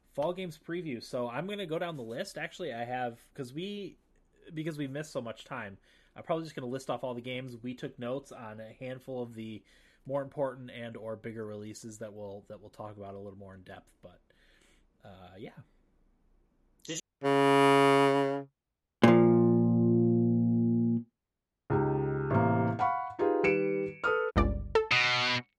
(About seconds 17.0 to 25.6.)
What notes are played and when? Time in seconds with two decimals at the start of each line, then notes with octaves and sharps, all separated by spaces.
17.24 C#3
19.03 A#2 F3
21.70 C#2 D#4 G4
22.30 A1 C3 E3 A#3
22.79 F5 F#5 B5 C#6
23.19 D#4 F4 G4 G#4 B4
23.43 D#3 G3 B4 C#7 D7 E7
24.04 A4 B4 D#6 F6
24.36 G1 C#2 D5
24.75 A4
24.92 B2 D#6